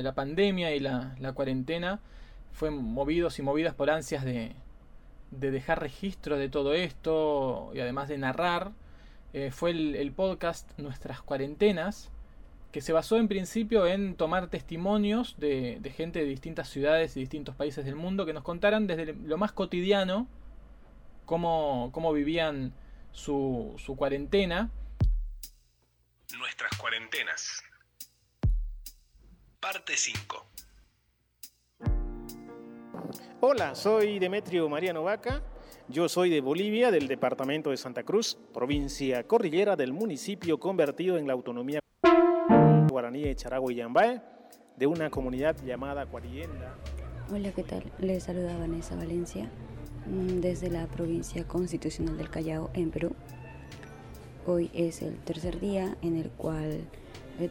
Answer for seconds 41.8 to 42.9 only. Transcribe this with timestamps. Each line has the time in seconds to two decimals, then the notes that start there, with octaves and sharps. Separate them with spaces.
42.04 E4 F4
42.49 D#3 A3 A#3 D4